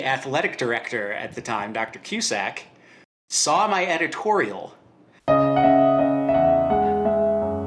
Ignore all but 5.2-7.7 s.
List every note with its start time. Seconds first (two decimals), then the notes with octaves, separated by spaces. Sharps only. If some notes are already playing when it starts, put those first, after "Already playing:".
5.28 C#3 D#5
5.56 F#5
5.63 C#3 E5
5.99 C#3 D#5
6.29 E5
6.34 E2 F#5
6.70 G#3 F#5
7.05 G#3 E5
7.41 F#2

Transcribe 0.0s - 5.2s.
athletic director at the time, Dr. Cusack, saw my editorial,